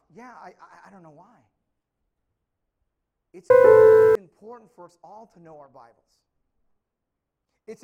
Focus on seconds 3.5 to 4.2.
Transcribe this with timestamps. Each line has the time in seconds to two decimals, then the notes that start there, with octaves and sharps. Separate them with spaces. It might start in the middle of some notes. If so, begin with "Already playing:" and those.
Already playing: B4 C5
3.64 A4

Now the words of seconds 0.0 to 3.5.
Yeah, I, I, I don't know why. It's